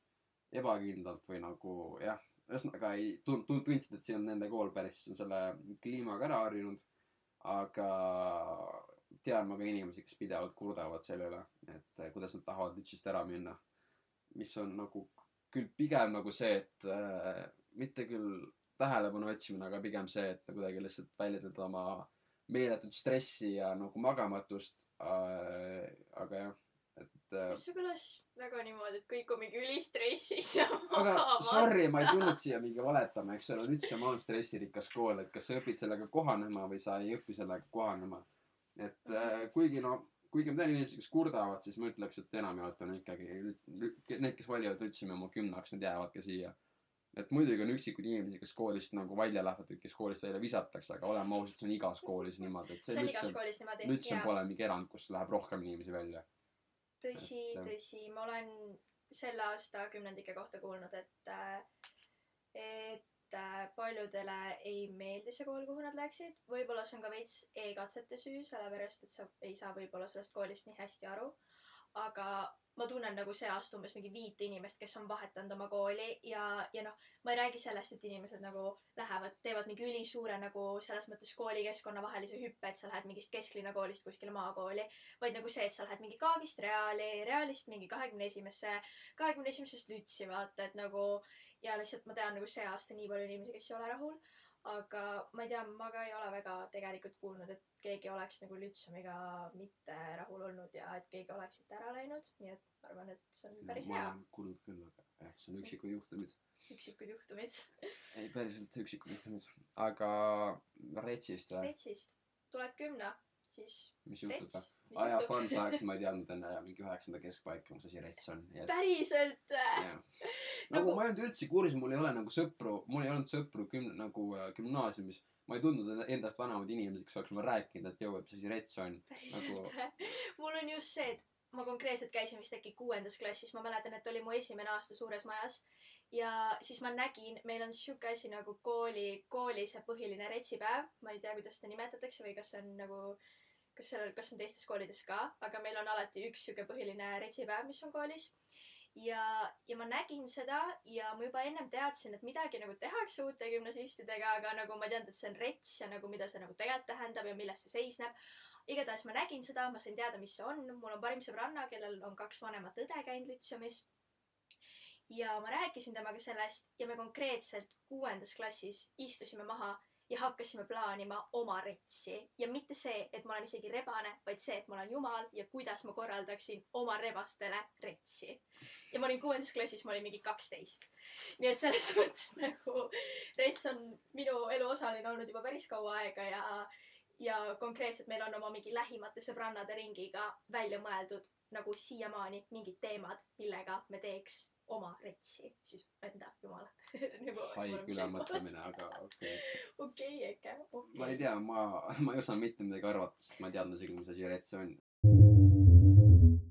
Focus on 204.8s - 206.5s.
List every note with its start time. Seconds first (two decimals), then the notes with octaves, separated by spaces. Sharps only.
205.04 G#2
205.12 G2
205.19 G#2
205.35 G2
205.51 G2
205.67 F2
205.81 G2
205.97 G#2
206.08 F2
206.20 E2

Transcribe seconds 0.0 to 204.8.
ebakindlalt või nagu jah, ühesõnaga ei tund-, tund-, tundsid, et see on nende kool päris selle kliimaga ära harjunud. aga tean ma ka inimesi, kes pidevalt kurdavad selle üle, et eh, kuidas nad tahavad Lütsist ära minna. mis on nagu küll pigem nagu see, et äh, mitte küll tähelepanu otsimine, aga pigem see, et kuidagi lihtsalt väljendada oma meeletut stressi ja nagu magamatust äh,. aga jah, et äh, see kõlas väga niimoodi, et kõik on mingi ülistressis ja aga magamas. sorry, ma ei tulnud siia mingi valetama, eks ole, Lütseum on stressirikas kool, et kas sa õpid sellega kohanema või sa ei õpi sellega kohanema. et äh, kuigi no, kuigi ma tean inimesi, kes kurdavad, siis ma ütleks, et enamjaolt on ikkagi need, kes valivad Lütseumi oma kümneks, need jäävadki siia. et muidugi on üksikuid inimesi, kes koolist nagu välja lähevad või kes koolist välja visatakse, aga oleme ausad, see on igas koolis niimoodi, et see see on igas koolis niimoodi. Lütseum pole mingi erand, kus läheb rohkem inimesi välja. Tõsi tõsi, ma olen selle aasta kümnendike kohta kuulnud, et, et äh, paljudele ei meeldi see kool, kuhu nad läksid. võib-olla see on ka veits e-katsete süü, sellepärast et sa ei saa võib-olla sellest koolist nii hästi aru. Aga ma tunnen nagu see aasta umbes mingi viit inimest, kes on vahetanud oma kooli ja, ja noh, ma ei räägi sellest, et inimesed nagu lähevad, teevad mingi ülisuure nagu selles mõttes koolikeskkonna vahelise hüppe, et sa lähed mingist kesklinna koolist kuskile maakooli vaid nagu see, et sa lähed mingi Kaagist Reali, Realist mingi kahekümne esimesse, kahekümne esimesest Lütsi vaata, et nagu ja lihtsalt ma tean nagu see aasta nii palju inimesi, kes ei ole rahul. Aga ma ei tea, ma ka ei ole väga tegelikult kuulnud, et keegi oleks nagu Lütsumiga mitte rahul olnud ja et keegi oleks siit ära läinud, nii et ma arvan, et see on päris ma hea. olen kuulnud küll, aga jah, see on üksikud juhtumid. üksikud juhtumid. ei, päriselt üksikud juhtumid. aga Retsist või? Retsist tuleb kümne, siis mis juhtub või? Aa jaa, fun fact, ma ei teadnud enne mingi üheksanda keskpaika, mis asi Rets on. päriselt äh, jah. nagu ma ei olnud üldse kursis, mul ei ole nagu sõpru, mul ei olnud sõpru güm-, nagu äh, gümnaasiumis. ma ei tundnud enda- endast vanemaid inimesi, kes oleks mulle rääkinud, et joo, et mis asi Rets on. päriselt. mul on just see, et ma konkreetselt käisin vist äkki kuuendas klassis, ma mäletan, et oli mu esimene aasta suures majas. ja siis ma nägin, meil on sihuke asi nagu kooli, kooli see põhiline retsipäev, ma ei tea, kuidas seda nimetatakse või kas see on nagu, kas sellel, kas on teistes koolides ka, aga meil on alati üks sihuke põhiline retsipäev, mis on koolis ja, ja ma nägin seda ja ma juba ennem teadsin, et midagi nagu tehakse uute gümnasistidega, aga nagu ma ei teadnud, et see on rets ja nagu mida see nagu tegelikult tähendab ja milles see seisneb. igatahes ma nägin seda, ma sain teada, mis see on, mul on parim sõbranna, kellel on kaks vanemat õde käinud Lütseumis. ja ma rääkisin temaga sellest ja me konkreetselt kuuendas klassis istusime maha ja hakkasime plaanima oma retsi ja mitte see, et ma olen isegi rebane, vaid see, et ma olen jumal ja kuidas ma korraldaksin oma rebastele retsi. ja ma olin kuuendas klassis, ma olin mingi kaksteist. nii et selles mõttes nagu rets on minu elu osaline olnud juba päris kaua aega ja ja konkreetselt meil on oma mingi lähimate sõbrannade ringiga välja mõeldud nagu siiamaani mingid teemad, millega me teeks oma retsi, siis enda jumal nagu haige ülemõtlemine, aga okei okay.. okei, äkki, okei. ma ei tea, ma, ma ei osanud mitte midagi arvata, sest ma ei teadnud isegi, mis asi Rets on,